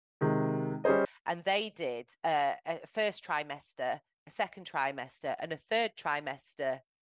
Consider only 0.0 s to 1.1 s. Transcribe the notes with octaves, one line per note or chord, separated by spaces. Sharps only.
C3 D#3 G#3
G3 C#4 G#4 C5 D#5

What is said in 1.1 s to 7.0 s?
and they did uh, a first trimester, a second trimester, and a third trimester